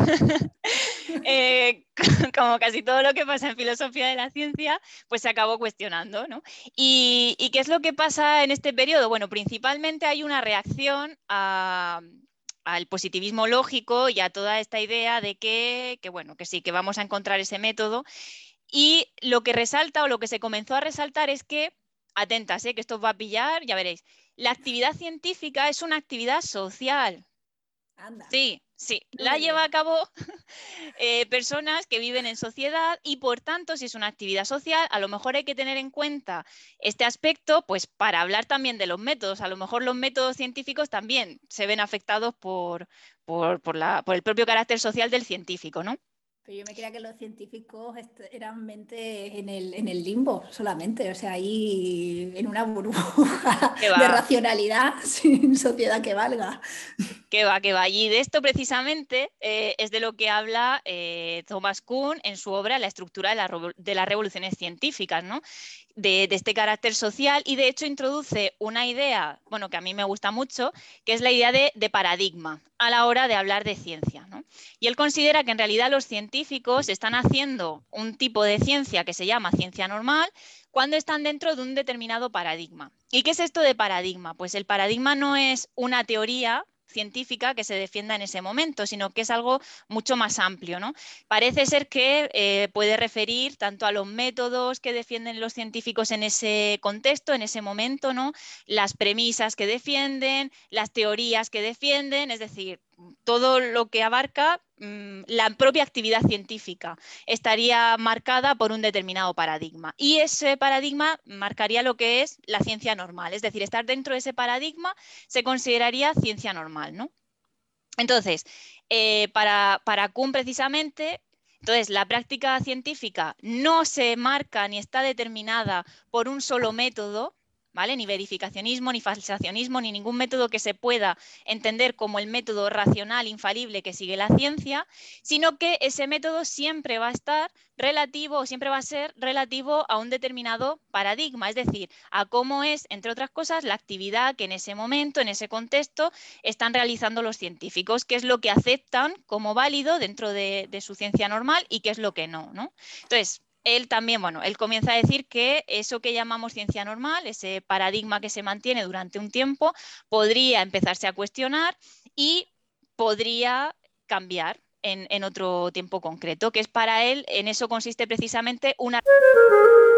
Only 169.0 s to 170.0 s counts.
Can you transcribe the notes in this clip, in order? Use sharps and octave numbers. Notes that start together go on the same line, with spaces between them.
C#5
C5
A#4
G#4
A#4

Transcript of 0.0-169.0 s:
Eh, como casi todo lo que pasa en filosofía de la ciencia, pues se acabó cuestionando, ¿no? ¿Y, qué es lo que pasa en este periodo? Bueno, principalmente hay una reacción al positivismo lógico y a toda esta idea de que, que, bueno, que sí, que vamos a encontrar ese método. Y lo que resalta o lo que se comenzó a resaltar es que, atentas, ¿eh? que esto va a pillar, ya veréis, la actividad científica es una actividad social. Sí, sí, la lleva a cabo eh, personas que viven en sociedad y por tanto, si es una actividad social, a lo mejor hay que tener en cuenta este aspecto, pues para hablar también de los métodos. A lo mejor los métodos científicos también se ven afectados por, por, por el propio carácter social del científico, ¿no? Pero yo me creía que los científicos eran mente en el, en el limbo solamente, o sea, ahí en una burbuja de racionalidad sin sociedad que valga. Que va, que va. Y de esto precisamente eh, es de lo que habla eh, Thomas Kuhn en su obra La estructura de, de las revoluciones científicas, ¿no? De, este carácter social y de hecho introduce una idea, bueno, que a mí me gusta mucho, que es la idea de, paradigma a la hora de hablar de ciencia. Y él considera que en realidad los científicos están haciendo un tipo de ciencia que se llama ciencia normal cuando están dentro de un determinado paradigma. ¿Y qué es esto de paradigma? Pues el paradigma no es una teoría científica que se defienda en ese momento, sino que es algo mucho más amplio. ¿no? Parece ser que eh, puede referir tanto a los métodos que defienden los científicos en ese contexto, en ese momento, ¿no? las premisas que defienden, las teorías que defienden, es decir, todo lo que abarca mm, la propia actividad científica estaría marcada por un determinado paradigma. Y ese paradigma marcaría lo que es la ciencia normal. Es decir, estar dentro de ese paradigma se consideraría ciencia normal. ¿no? Entonces, eh, para, para Kuhn precisamente, entonces, la práctica científica no se marca ni está determinada por un solo método, Ni verificacionismo, ni falsacionismo, ni ningún método que se pueda entender como el método racional infalible que sigue la ciencia, sino que ese método siempre va a estar relativo o siempre va a ser relativo a un determinado paradigma, es decir, a cómo es, entre otras cosas, la actividad que en ese momento, en ese contexto, están realizando los científicos, qué es lo que aceptan como válido dentro de, de su ciencia normal y qué es lo que no, ¿no? Entonces, él también, bueno, él comienza a decir que eso que llamamos ciencia normal, ese paradigma que se mantiene durante un tiempo, podría empezarse a cuestionar y podría cambiar en, otro tiempo concreto, que es para él, en eso consiste precisamente una